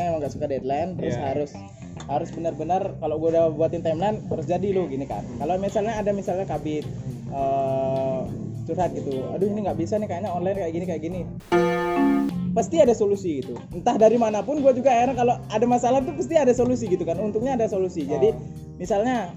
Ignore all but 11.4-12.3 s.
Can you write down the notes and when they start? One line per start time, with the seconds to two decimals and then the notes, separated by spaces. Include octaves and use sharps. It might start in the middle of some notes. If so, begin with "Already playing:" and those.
11.52 F3 F4 B4
11.72 F4
11.96 G#3 C#4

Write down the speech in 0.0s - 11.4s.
emang nggak suka deadline, terus Iya. harus harus benar-benar kalau gue udah buatin timeline harus jadi lo gini kan kalau misalnya ada misalnya kabit eh, curhat gitu aduh ini nggak bisa nih kayaknya online kayak gini kayak gini